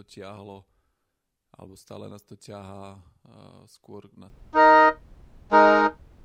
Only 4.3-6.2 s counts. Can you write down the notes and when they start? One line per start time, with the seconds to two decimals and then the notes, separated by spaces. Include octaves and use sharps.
4.54 D#4 A#4 D#5
5.51 G#3 D#4 A#4